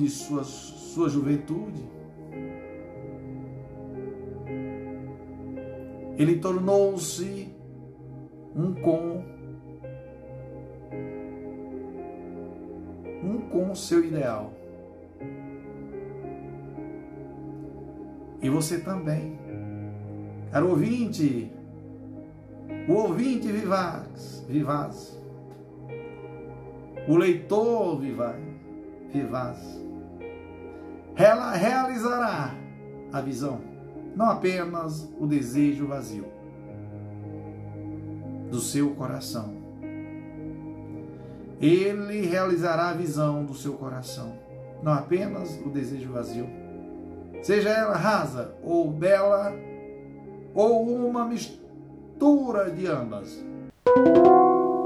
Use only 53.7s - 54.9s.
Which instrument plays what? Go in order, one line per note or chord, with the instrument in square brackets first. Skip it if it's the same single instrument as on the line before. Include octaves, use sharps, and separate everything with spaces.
[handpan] B4
C4
E4
F4
F#4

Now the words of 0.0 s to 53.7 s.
de sua, sua juventude. Ele tornou-se um com um com o seu ideal. E você também. Caro ouvinte, o ouvinte vivaz, vivaz, o leitor vivaz, vivaz, realizará a visão, não apenas o desejo vazio do seu coração ele realizará a visão do seu coração, não apenas o desejo vazio. Seja ela rasa ou bela, ou uma mistura de ambas.